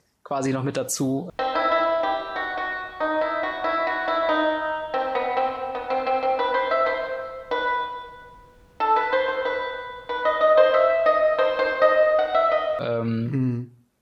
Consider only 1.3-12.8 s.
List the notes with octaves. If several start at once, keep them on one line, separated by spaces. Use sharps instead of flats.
C4
E4
E4
G4
F#4
F#4
D#4
E4
F#4
E4
F#4
E4
D#4
C4
B3
C4
B3
C4
C4
C4
B4
C5
E5
C5
B4
A4
B4
C5
C5
B4
B4
D#5
D#5
C5
E5
D#5
C5
C5
D#5
F#5
E5
D#5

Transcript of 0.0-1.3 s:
quasi noch mit dazu.